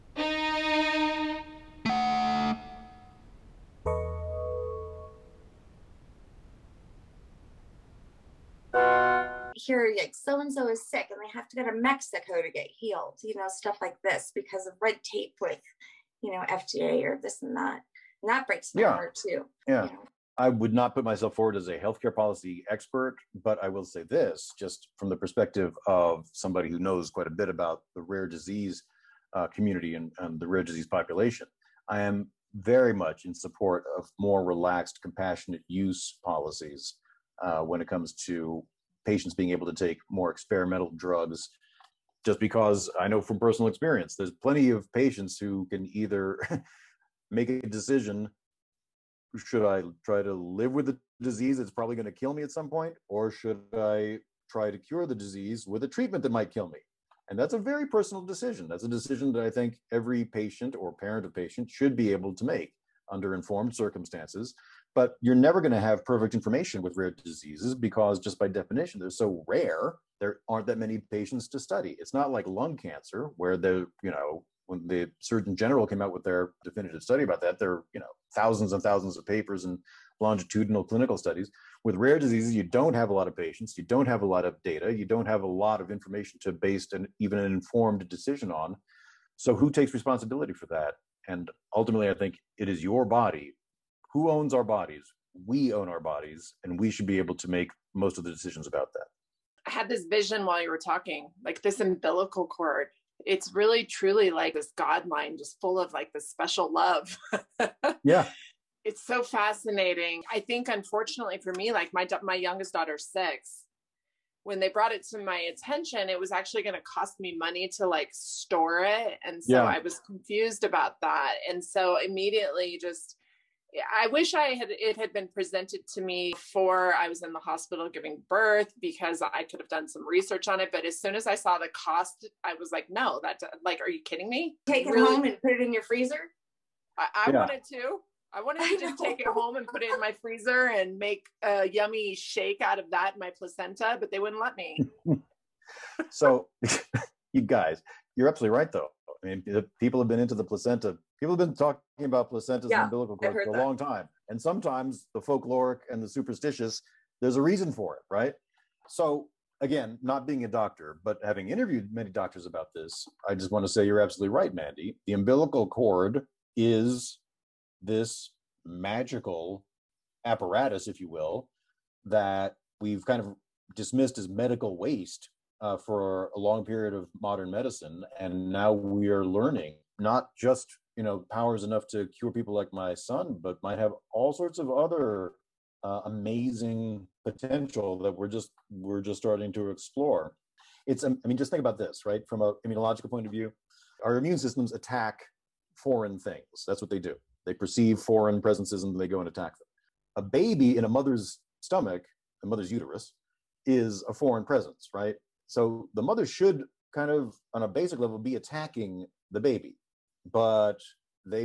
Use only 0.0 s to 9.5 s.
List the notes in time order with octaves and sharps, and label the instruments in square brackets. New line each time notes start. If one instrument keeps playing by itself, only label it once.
[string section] D#4
[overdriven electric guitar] A3 F#5
[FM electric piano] E2 A4 B4 D#5 C#6
[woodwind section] B2 F4 F#5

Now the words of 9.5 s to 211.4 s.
hear like so and so is sick and they have to go to Mexico to get healed, you know, stuff like this because of red tape with, you know, FDA or this and that. And that breaks my yeah. heart too. Yeah. You know? I would not put myself forward as a healthcare policy expert, but I will say this just from the perspective of somebody who knows quite a bit about the rare disease uh, community and, and the rare disease population. I am very much in support of more relaxed, compassionate use policies uh, when it comes to patients being able to take more experimental drugs. Just because I know from personal experience, there's plenty of patients who can either make a decision should I try to live with the disease that's probably going to kill me at some point, or should I try to cure the disease with a treatment that might kill me? And that's a very personal decision. That's a decision that I think every patient or parent of patient should be able to make under informed circumstances. But you're never going to have perfect information with rare diseases because, just by definition, they're so rare. There aren't that many patients to study. It's not like lung cancer, where the you know when the Surgeon General came out with their definitive study about that, there are you know thousands and thousands of papers and longitudinal clinical studies. With rare diseases, you don't have a lot of patients, you don't have a lot of data, you don't have a lot of information to base an even an informed decision on. So who takes responsibility for that? And ultimately, I think it is your body. Who owns our bodies? We own our bodies, and we should be able to make most of the decisions about that. I had this vision while you were talking, like this umbilical cord it's really truly like this god mind just full of like this special love. Yeah. It's so fascinating. I think unfortunately for me like my my youngest daughter's six. When they brought it to my attention it was actually going to cost me money to like store it. And so yeah. i was confused about that. And so immediately just I wish I had it had been presented to me before I was in the hospital giving birth because I could have done some research on it. But as soon as I saw the cost, I was like, no, that's like, are you kidding me? Take it really? home and put it in your freezer. I, I yeah. wanted to. I wanted to just take it home and put it in my freezer and make a yummy shake out of that, my placenta, but they wouldn't let me. so, you guys, you're absolutely right, though. I mean, people have been into the placenta. People have been talking about placentas yeah, and umbilical cords for a that. long time. And sometimes the folkloric and the superstitious, there's a reason for it, right? So, again, not being a doctor, but having interviewed many doctors about this, I just want to say you're absolutely right, Mandy. The umbilical cord is this magical apparatus, if you will, that we've kind of dismissed as medical waste uh, for a long period of modern medicine, and now we are learning not just you know powers enough to cure people like my son, but might have all sorts of other uh, amazing potential that we're just we're just starting to explore. It's I mean just think about this right from a immunological point of view, our immune systems attack foreign things. That's what they do. They perceive foreign presences and they go and attack them. A baby in a mother's stomach, a mother's uterus, is a foreign presence, right? So the mother should kind of, on a basic level, be attacking the baby, but they